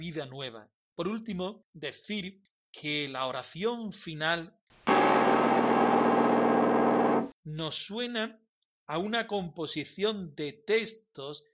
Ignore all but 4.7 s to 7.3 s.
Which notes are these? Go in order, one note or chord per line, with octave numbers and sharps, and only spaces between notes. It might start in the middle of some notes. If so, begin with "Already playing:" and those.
G2 C#3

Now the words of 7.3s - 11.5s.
nos suena a una composición de textos